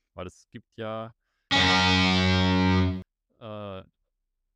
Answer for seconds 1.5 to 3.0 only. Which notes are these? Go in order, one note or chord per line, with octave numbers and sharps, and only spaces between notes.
F#2 C#4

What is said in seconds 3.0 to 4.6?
äh,